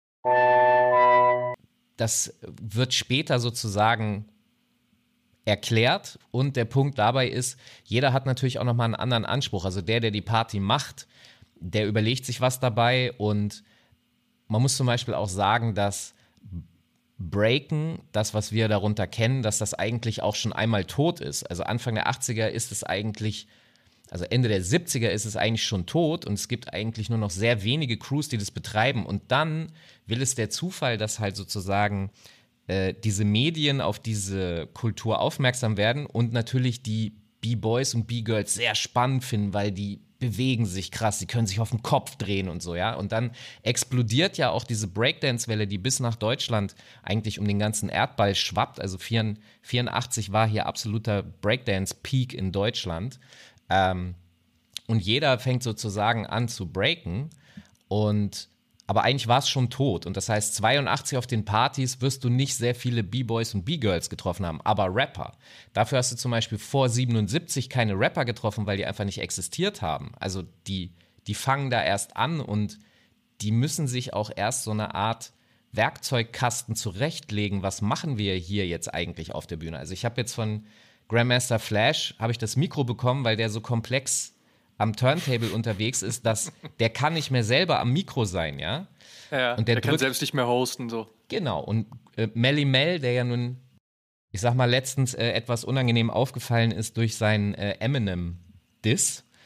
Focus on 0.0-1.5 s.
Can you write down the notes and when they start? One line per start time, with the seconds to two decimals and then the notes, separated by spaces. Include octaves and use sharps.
0.25 B2 A5
0.91 B5